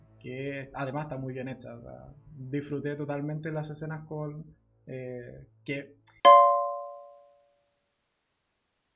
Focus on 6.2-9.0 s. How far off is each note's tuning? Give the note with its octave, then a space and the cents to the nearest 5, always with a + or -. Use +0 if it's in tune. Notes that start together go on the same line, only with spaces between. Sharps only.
D5 -45 F5 +0 C6 +0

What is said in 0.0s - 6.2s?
que además está muy bien hecha. disfruté totalmente las escenas con... Eh, que